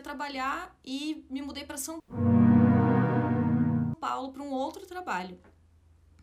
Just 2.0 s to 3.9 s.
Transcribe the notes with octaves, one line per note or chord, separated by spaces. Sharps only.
G2 B2 D#3 A#3 B3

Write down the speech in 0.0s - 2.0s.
a trabalhar e me mudei para São